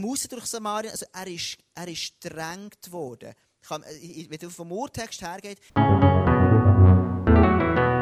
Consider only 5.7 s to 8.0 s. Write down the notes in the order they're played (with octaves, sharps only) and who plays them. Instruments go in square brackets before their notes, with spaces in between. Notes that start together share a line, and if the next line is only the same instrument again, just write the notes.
[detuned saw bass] A2 [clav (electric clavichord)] C#3 C#4
[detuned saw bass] G2
[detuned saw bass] F#2 [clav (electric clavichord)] C#3 C#4
[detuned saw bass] F#2
[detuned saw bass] E2 [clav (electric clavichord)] B2 B3
[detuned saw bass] F#2
A2
G2
F#2
[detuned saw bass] E2 [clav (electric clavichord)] A2 A3
[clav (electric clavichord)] G4
F#3 F#4
E3 E4
B2 B3